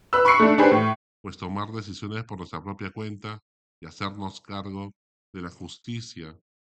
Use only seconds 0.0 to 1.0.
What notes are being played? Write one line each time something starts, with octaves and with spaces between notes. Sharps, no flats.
B4 E6
B5 C#6 F#6 C7 C#7
A3 D4
D4 G4 G#4 B4 C5
A2